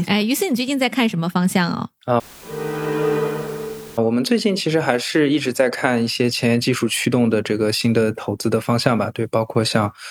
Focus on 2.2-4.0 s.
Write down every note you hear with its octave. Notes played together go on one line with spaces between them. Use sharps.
D3 D#3 A3 D#4 G4 B4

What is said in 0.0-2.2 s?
哎，于思，你最近在看什么方向啊？